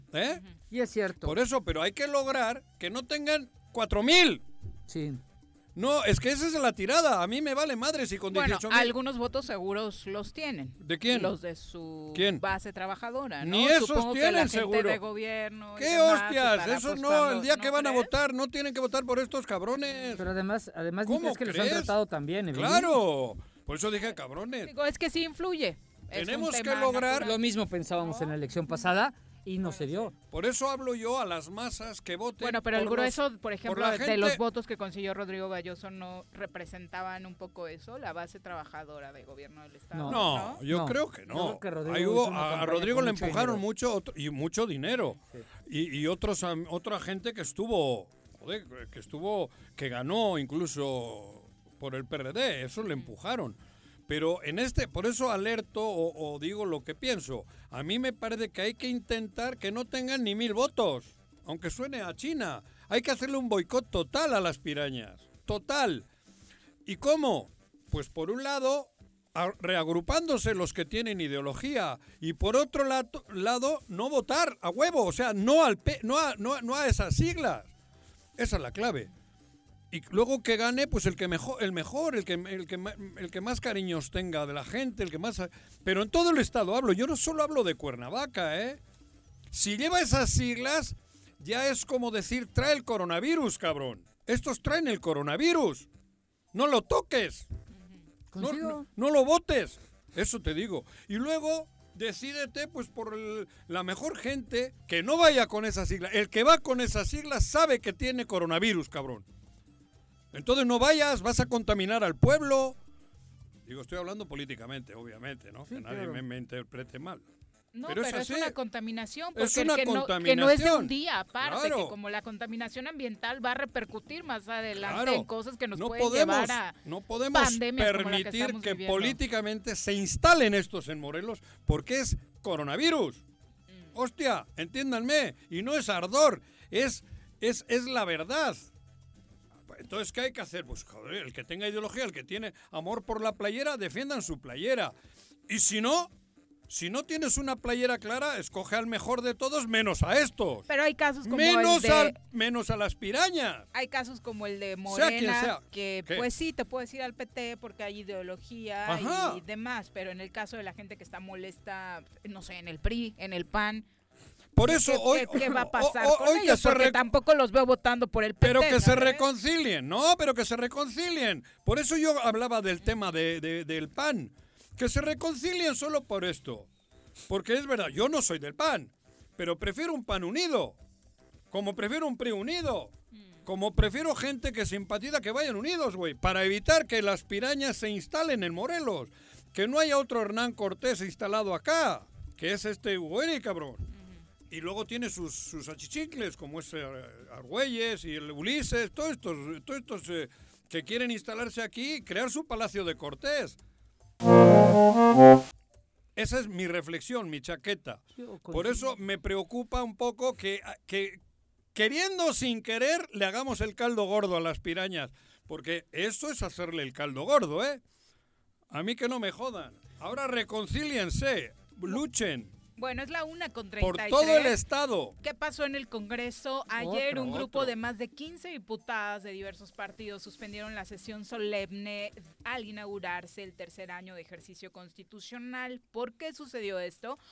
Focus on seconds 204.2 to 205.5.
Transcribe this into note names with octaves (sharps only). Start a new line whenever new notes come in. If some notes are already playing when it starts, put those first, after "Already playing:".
A#2 F3 A#3
G#3
G#3
A#3
C3 C4